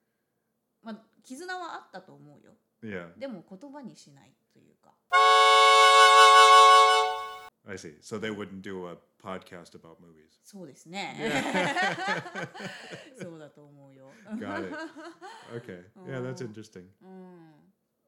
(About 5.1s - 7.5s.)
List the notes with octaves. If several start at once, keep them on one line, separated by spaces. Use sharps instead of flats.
A4 C#5 F#5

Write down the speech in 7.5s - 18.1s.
I see. So they wouldn't do a podcast about movies. そうですね そうだと思うよ Got it. Okay. Yeah, that's interesting. うん